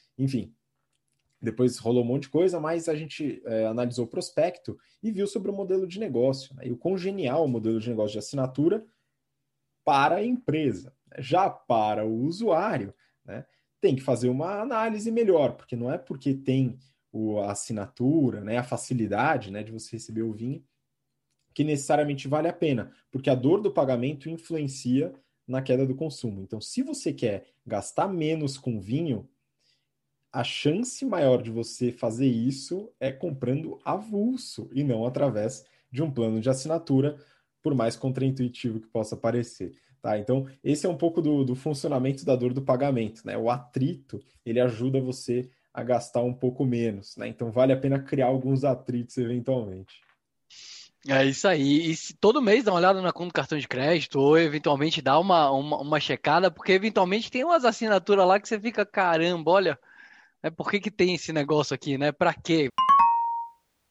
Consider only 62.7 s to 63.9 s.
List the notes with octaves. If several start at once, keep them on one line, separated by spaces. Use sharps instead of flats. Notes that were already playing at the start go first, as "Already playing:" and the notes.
C6
C#6
A#5